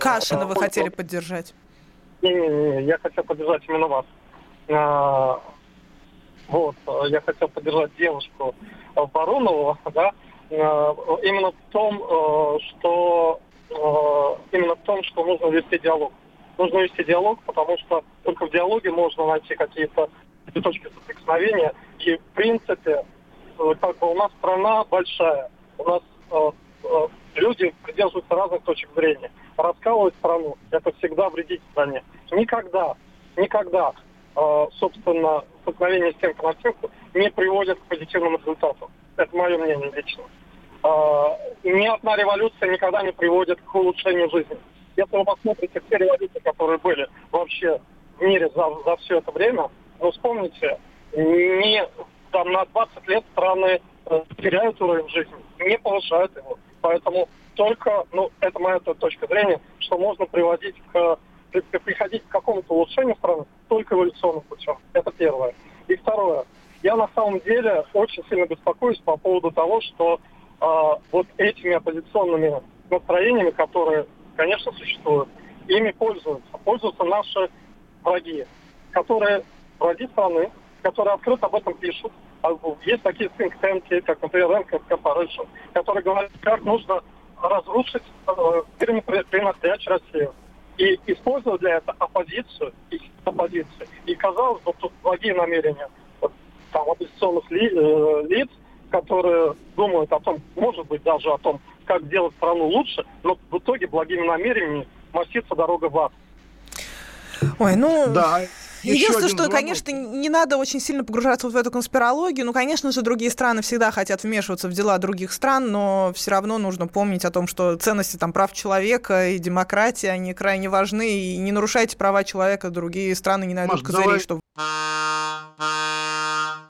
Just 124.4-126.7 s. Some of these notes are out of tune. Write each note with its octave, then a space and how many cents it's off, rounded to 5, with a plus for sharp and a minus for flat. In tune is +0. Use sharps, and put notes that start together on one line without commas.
D#3 -10
D#3 -10